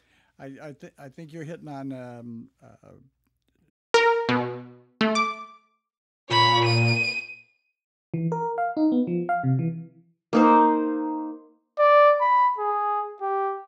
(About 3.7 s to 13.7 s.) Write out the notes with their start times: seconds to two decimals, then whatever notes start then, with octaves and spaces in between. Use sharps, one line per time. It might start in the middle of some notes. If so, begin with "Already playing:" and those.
3.94 A#4
4.29 B2
5.01 A3
5.15 D6
6.30 A#2 C#5 B5
6.65 D#7
8.14 E3
8.32 A#4
8.58 F5
8.77 D#4
8.92 B3
9.07 F3
9.29 F5
9.44 C3
9.59 E3
10.33 A#3 D#4 C5
11.79 D5
12.21 B5
12.58 G#4
13.22 G4